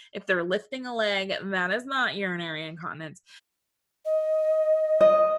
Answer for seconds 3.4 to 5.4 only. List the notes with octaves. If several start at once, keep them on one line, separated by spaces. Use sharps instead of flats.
D#5
D#5